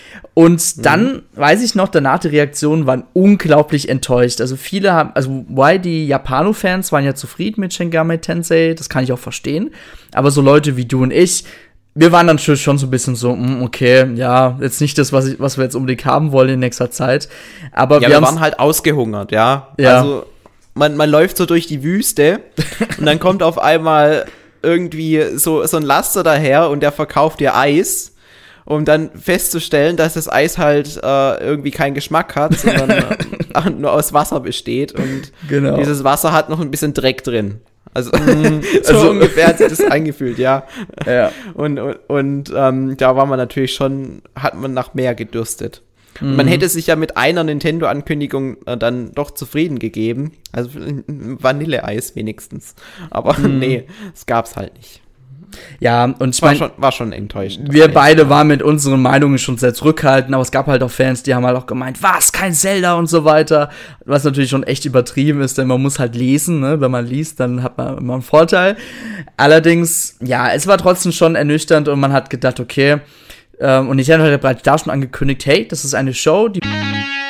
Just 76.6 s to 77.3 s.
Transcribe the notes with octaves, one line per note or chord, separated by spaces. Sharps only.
G#2 C#4
D#4
C#4
C#4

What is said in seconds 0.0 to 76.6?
Und dann mhm. weiß ich noch, danach die Reaktionen waren unglaublich enttäuscht. Also viele haben, also why die Japano-Fans waren ja zufrieden mit Shingame Tensei, das kann ich auch verstehen. Aber so Leute wie du und ich, wir waren dann schon so ein bisschen so, mm, okay, ja, jetzt nicht das, was, ich, was wir jetzt unbedingt haben wollen in nächster Zeit. Aber ja, wir, wir waren halt ausgehungert, ja. ja. Also man, man läuft so durch die Wüste und dann kommt auf einmal irgendwie so, so ein Laster daher und der verkauft dir Eis um dann festzustellen, dass das Eis halt äh, irgendwie keinen Geschmack hat, sondern äh, nur aus Wasser besteht und genau. dieses Wasser hat noch ein bisschen Dreck drin. Also, mm, so also, ungefähr hat sich das angefühlt, ja. ja. Und, und, und ähm, da war man natürlich schon, hat man nach mehr gedürstet. Mhm. Man hätte sich ja mit einer Nintendo-Ankündigung äh, dann doch zufrieden gegeben. Also Vanilleeis wenigstens. Aber mhm. nee, es gab's halt nicht. Ja, und ich war, mein, schon, war schon enttäuschend. Wir beide waren mit unseren Meinungen schon sehr zurückhaltend, aber es gab halt auch Fans, die haben halt auch gemeint, was, kein Zelda und so weiter. Was natürlich schon echt übertrieben ist, denn man muss halt lesen, ne? Wenn man liest, dann hat man immer einen Vorteil. Allerdings, ja, es war trotzdem schon ernüchternd und man hat gedacht, okay, ähm, und ich hatte halt bereits da schon angekündigt, hey, das ist eine Show, die